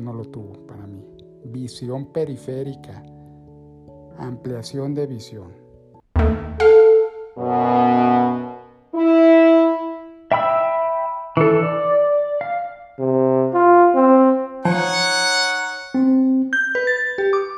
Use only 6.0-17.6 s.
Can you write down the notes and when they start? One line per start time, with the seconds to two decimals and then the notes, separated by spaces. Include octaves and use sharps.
6.16 D#2 A3
6.60 A4 F5
7.38 F#2 B2
8.94 E4
10.32 E5 G5 B5 E6
11.37 E3 A4
11.63 D5
12.41 F5
12.99 C3
13.53 F4
13.95 C4
14.65 F3 D#4 C#5 F#5
15.94 C4
16.53 G6
16.75 B4
16.87 A6
17.18 G4
17.33 D6